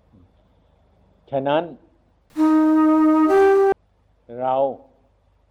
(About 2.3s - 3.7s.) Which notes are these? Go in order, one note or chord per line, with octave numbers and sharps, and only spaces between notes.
D#4
G4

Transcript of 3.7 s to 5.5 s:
เรา